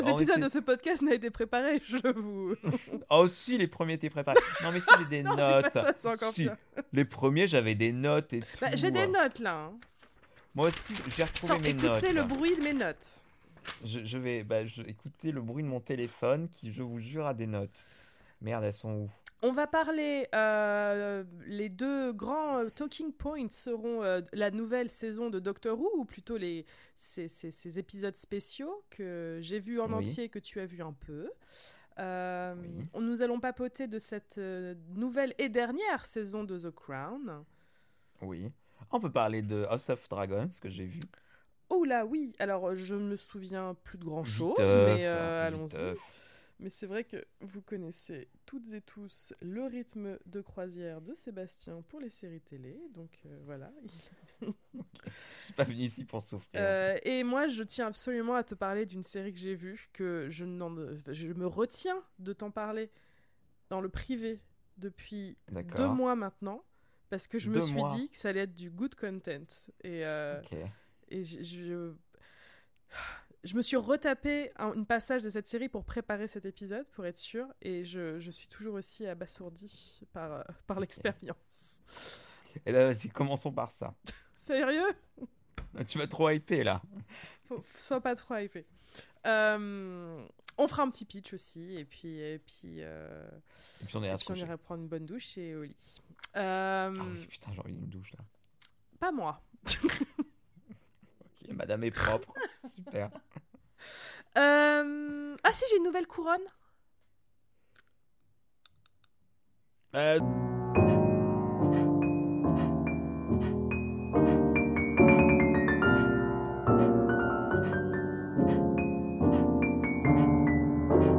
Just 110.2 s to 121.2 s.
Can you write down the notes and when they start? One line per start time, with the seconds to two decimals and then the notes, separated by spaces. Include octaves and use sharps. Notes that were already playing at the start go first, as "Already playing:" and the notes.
Already playing: C2 B2 F#3
110.75 A#1 G#2 D#3 F#3 D#7
111.60 G2 D3 F3
112.02 D#7
112.44 D#2 C#3 E3
112.87 D7
113.29 E2 B2 G#3
113.71 D#7
114.13 D#2 D3 G3 A#3 D#4
114.56 D7
114.76 C#7
114.97 D#2 D3 F#3 A3 C#4 D7
115.08 D7
115.19 D#7
115.29 D7
115.40 C7
115.54 A#6
115.68 A6
115.82 C2 A#2 G3 F6
116.67 B1 A#2 G3 A#3 C#4 E6
117.09 F#6
117.19 F6
117.30 E6
117.51 G2 D3 F#3 F#6
117.73 G6
117.93 A6
118.36 F1 D#2 C#3 F3 G#3
118.78 D#7
119.20 E2 C3 F3 A#3 D4
119.62 D7
119.84 C#7
120.04 E1 D#2 D3 C7
120.47 B6
120.90 F1 F2 C3 D#3 F#3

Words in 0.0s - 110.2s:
épisodes était- de ce podcast n'a été préparé, je vous. Oh si, les premiers étaient préparés. Non mais si, j'ai des non, notes. pas ça, encore Si. Les premiers, j'avais des notes et tout. Bah, J'ai des notes là. hein. Moi aussi, j'ai retrouvé Sans mes écouter notes. le bruit de mes notes. Je, je vais bah, je, écouter le bruit de mon téléphone qui, je vous jure, a des notes. Merde, elles sont où? On va parler, euh, les deux grands euh, talking points seront euh, la nouvelle saison de Doctor Who, ou plutôt les, ces, ces- ces épisodes spéciaux que j'ai vus en Oui. entier et que tu as vu un peu. Oui. on- Nous allons papoter de cette nouvelle et dernière saison de The Crown. Oui. On peut parler de House of Dragons, que j'ai vu. Oh là oui, alors euh, je me souviens plus de grand chose, Viteuf, mais euh, hein, allons-y. Mais c'est vrai que vous connaissez toutes et tous le rythme de croisière de Sébastien pour les séries télé. Donc euh, voilà. Je suis pas venu ici pour souffrir. Euh, et moi, je tiens absolument à te parler d'une série que j'ai vue, que je, me retiens de t'en parler dans le privé depuis deux mois maintenant. Parce que je me suis mois. dit que ça allait être du good content. Et, euh, et je, je, je me suis retapé un, une passage de cette série pour préparer cet épisode, pour être sûr, et je, je suis toujours aussi abasourdi par, euh, par l'expérience. Et là, vas-y, commençons par ça. Sérieux? Tu m'as trop hypé là. Faut, sois pas trop hypé. Euh, on fera un petit pitch aussi, et puis, et puis, euh, Et puis on et puis ira prendre une bonne douche et au lit. Euh, Ah oui, putain, j'ai envie d'une douche là. Pas moi. Ok, madame est propre. Super. Euh, Ah si, j'ai une nouvelle couronne. Euh,